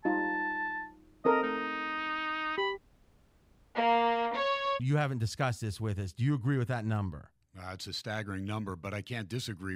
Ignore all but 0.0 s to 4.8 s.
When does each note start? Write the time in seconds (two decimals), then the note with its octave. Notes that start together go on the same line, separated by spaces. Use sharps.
0.05 G3 D#4 F4 A5
1.25 C4 A4 A#4 D#5
1.43 A3 D#4
2.58 G4 B5
3.77 A#3
4.34 C#5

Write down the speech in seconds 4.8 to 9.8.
you haven't discussed this with us. Do you agree with that number? Uh, it's a staggering number, but I can't disagree